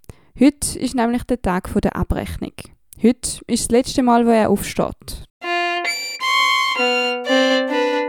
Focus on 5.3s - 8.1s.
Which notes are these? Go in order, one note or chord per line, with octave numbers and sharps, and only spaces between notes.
F4
D7
C6 C#6
B3 F6
C4 D5
D4 B4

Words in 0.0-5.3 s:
Heute ist nämlich der Tag der Abrechnung. Heute ist das letzte Mal, wo er aufsteht.